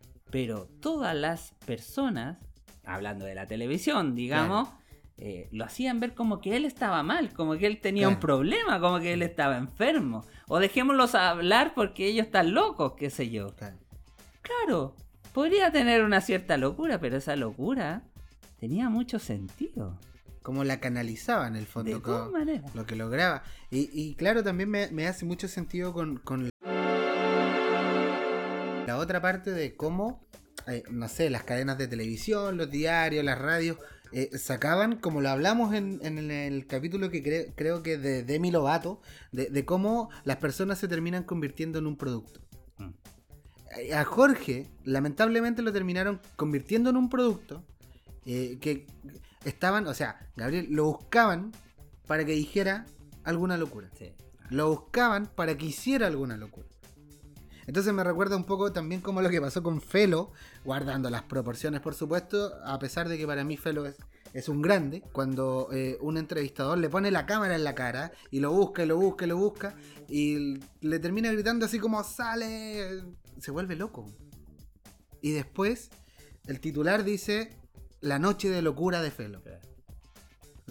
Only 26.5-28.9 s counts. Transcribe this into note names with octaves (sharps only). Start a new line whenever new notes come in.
F#3 C4 D4 A4 F5